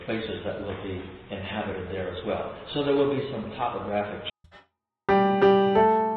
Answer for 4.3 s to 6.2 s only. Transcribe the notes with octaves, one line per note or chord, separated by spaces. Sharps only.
G3 G4
G3 G4
A3 A4